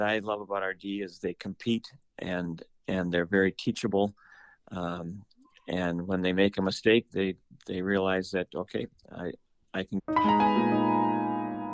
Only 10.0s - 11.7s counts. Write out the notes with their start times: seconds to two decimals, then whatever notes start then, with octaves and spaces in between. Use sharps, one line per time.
10.08 D#4
10.16 B5
10.24 G#3 A#5
10.40 B3 G#5
10.56 A#2
10.72 D#4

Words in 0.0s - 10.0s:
I love about RD is they compete and and they're very teachable. Um, and when they make a mistake, they they realize that okay, I I can